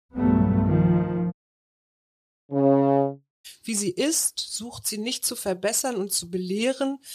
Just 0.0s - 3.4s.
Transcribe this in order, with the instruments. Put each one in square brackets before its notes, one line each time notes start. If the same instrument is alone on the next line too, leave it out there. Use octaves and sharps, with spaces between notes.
[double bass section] B1 G2 A#2 F#3 A3 B3
D#3 F3
[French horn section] C#3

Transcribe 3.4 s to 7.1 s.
wie sie ist, sucht sie nicht zu verbessern und zu belehren,